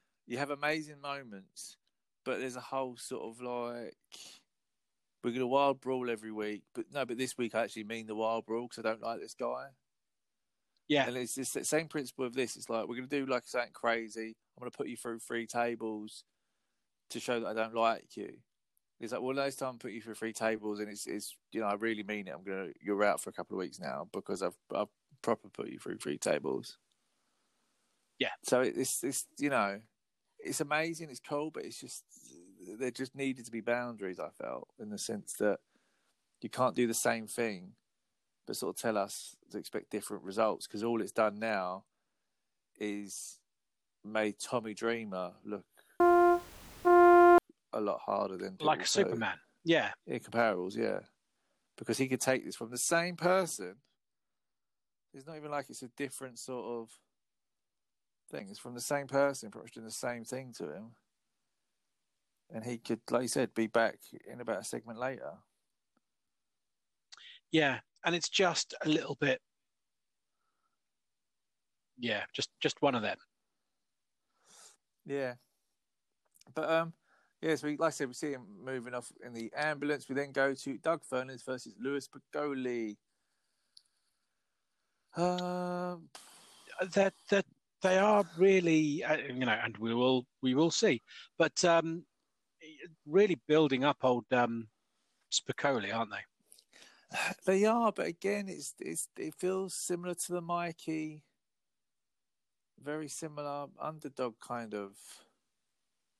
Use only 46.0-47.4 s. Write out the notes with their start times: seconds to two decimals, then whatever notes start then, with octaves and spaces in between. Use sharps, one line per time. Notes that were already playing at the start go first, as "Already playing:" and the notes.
Already playing: F4
46.86 F4